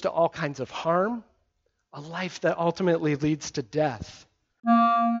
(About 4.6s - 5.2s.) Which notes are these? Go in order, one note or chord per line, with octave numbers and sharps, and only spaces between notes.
A#3